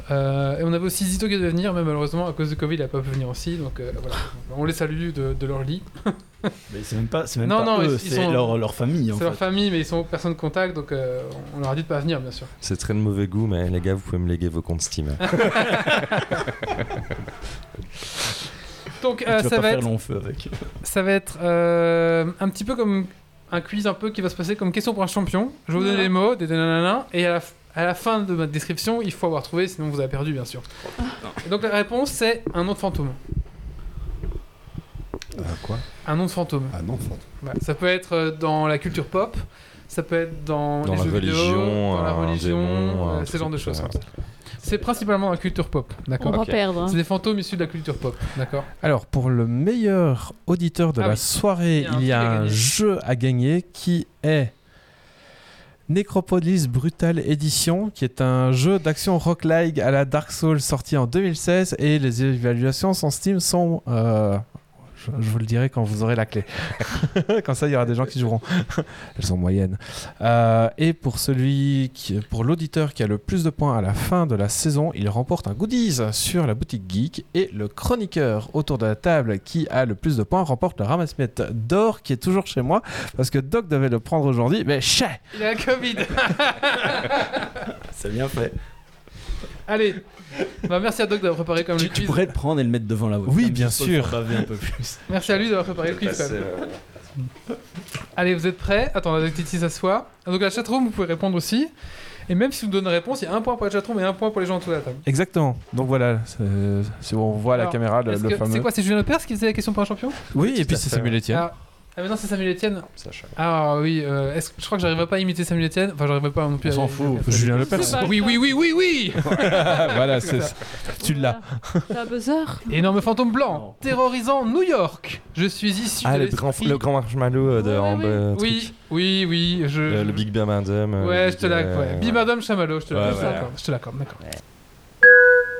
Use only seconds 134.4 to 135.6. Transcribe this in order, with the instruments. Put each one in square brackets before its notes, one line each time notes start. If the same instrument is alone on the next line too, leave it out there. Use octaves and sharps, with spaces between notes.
[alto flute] B4 [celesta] G#6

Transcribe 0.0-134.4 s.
Euh, et on avait aussi Zito qui devait venir, mais malheureusement, à cause de Covid, il a pas pu venir aussi. Donc euh, voilà, on les salue de, de leur lit. Mais c'est même pas, c'est même Non, pas non, eux, c'est sont- leur, leur famille C'est leur famille, mais ils sont personne de contact, donc euh, on leur a dit de pas venir, bien sûr. C'est très de mauvais goût, mais les gars, vous pouvez me léguer vos comptes Steam. Donc euh, ça, va faire être, long feu avec. ça va être euh, un petit peu comme un quiz un peu qui va se passer comme question pour un champion. Je vais vous donner les mots, des nanana, et à la, f- à la fin de ma description, il faut avoir trouvé, sinon vous avez perdu, bien sûr. Et donc la réponse, c'est un nom de fantôme. Euh, quoi? Un nom de fantôme. Ah non, fantôme. Ouais, ça peut être euh, dans la culture pop, ça peut être dans, Dans les la jeux vidéo, religion, dans la un religion, démon, euh, un ce genre de choses. comme ça. C'est principalement la culture pop, On d'accord va Ok. perdre. hein. C'est des fantômes issus de la culture pop, d'accord Alors, pour le meilleur auditeur de Ah la oui. soirée, Il y a un y a un jeu à gagner qui est Necropolis Brutal Edition, qui est un jeu d'action roguelike à la Dark Souls sorti en 2016 et les évaluations sur Steam sont, euh, Je, je vous le dirai quand vous aurez la clé. Comme ça, il y aura des gens qui joueront. Elles sont moyennes. Euh, et pour celui, qui, pour l'auditeur qui a le plus de points à la fin de la saison, il remporte un goodies sur la boutique geek. Et le chroniqueur autour de la table qui a le plus de points remporte le ramasse-miettes d'or qui est toujours chez moi parce que Doc devait le prendre aujourd'hui, mais chais Il a la Covid. C'est bien fait. Allez. Bah, merci à Doc d'avoir préparé comme le tu quiz. pourrais le prendre et le mettre devant la webcam. Oui, bien juste pour sûr. le faire baver un peu plus. Merci à lui d'avoir préparé le quiz. quand même. Allez, vous êtes prêts? Attends, Titi s'assoit. Donc la chatroom, vous pouvez répondre aussi. Et même si vous donnez réponse, il y a un point pour la chatroom et un point pour les gens autour de la table. Exactement. Donc voilà, c'est c'est bon, on voit à la Alors, caméra le, Est-ce le que- fameux. C'est quoi C'est Julien Lepers qui faisait la question pour un champion? Oui, et puis c'est Samuel. Etienne. Ah, ah, mais non, c'est Samuel Etienne. Sacha. Ah oui, euh, est-ce que- je crois que j'arriverai pas à imiter Samuel Etienne. Enfin, j'arriverai pas non plus On à. s'en fout. Julien Lepers. Pas Oui, oui, oui, oui, oui voilà, c'est tu l'as. C'est un buzzer. Énorme fantôme blanc, terrorisant New York. Je suis issu Ah, de le grand, l'esprit- le grand marshmallow euh, de Ouais, ouais, Amber, ouais. euh, Oui, oui, oui. Je... Le, le Big Madam. euh, Ouais, le je te Big, l'accorde. euh, Ouais. Bim Chamallow, je te Ouais, l'accorde. ouais. d'accord, Je te l'accorde, d'accord.